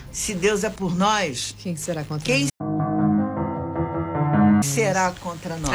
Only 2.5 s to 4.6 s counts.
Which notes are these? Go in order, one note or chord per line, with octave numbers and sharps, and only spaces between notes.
G#1
G#1
G#2
C4
E2
E2
E2
E2
D3
G#2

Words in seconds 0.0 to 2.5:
Se Deus é por nós, quem será contra quem nós?